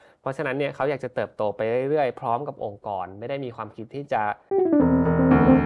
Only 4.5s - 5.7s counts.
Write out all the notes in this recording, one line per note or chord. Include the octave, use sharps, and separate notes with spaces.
G4
F#4
E4
D4
E1 C4
E1
C4
D2
B3
C4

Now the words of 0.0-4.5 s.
เพราะฉะนั้นเนี่ยเขาอยากจะเติบโตไปเรื่อยๆ พร้อมกับองค์กร ไม่ได้มีความคิดที่จะ